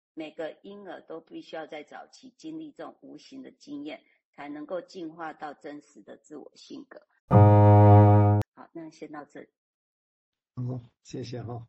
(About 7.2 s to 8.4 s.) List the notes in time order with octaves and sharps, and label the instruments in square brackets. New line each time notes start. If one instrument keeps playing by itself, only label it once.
[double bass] G#2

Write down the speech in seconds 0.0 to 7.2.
每个婴儿都必须要在早期经历这种无形的经验，才能够进化到真实的自我性格。